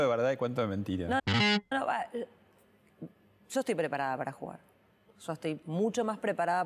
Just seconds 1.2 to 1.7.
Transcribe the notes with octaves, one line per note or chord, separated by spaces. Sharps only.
G2
A#2
G#3